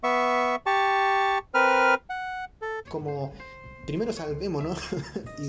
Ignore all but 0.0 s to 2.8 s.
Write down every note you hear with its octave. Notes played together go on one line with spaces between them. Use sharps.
B3 E5 C#6
G4 A5 C#6
C4 A#4 B4 F6
F#5
A4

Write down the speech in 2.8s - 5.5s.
como, primero salvémonos y